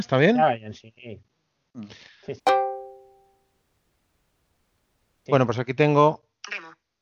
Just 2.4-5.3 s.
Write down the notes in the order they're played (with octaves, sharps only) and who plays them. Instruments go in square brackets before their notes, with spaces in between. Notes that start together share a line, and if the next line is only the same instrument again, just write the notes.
[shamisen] G4 C5 G5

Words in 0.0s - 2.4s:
¿Está bien? sí.